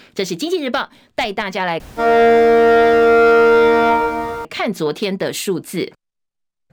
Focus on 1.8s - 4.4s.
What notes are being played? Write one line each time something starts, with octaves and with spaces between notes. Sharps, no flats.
A#3 D#4 A#4 F5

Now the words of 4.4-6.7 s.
看昨天的数字，